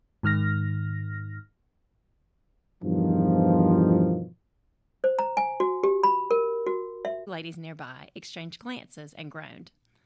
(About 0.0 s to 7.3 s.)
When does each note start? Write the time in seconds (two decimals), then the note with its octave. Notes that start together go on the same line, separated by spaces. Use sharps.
0.23 G#2 D#3 F6 A#6
2.83 E2 G2 B2 D#3 F3
5.04 C5
5.19 A#5
5.37 G#5
5.60 F#4
5.83 G4
6.03 B5
6.31 A#4
6.67 F#4
7.05 E5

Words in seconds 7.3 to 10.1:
ladies nearby exchanged glances and groaned.